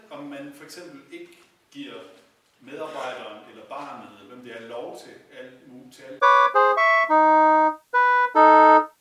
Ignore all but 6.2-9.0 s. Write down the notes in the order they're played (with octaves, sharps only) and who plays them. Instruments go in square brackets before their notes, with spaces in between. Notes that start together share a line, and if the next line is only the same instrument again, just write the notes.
[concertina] B4 C#5 D6
G#4 C5
E5 C#6
D#4
B4
D#4 A4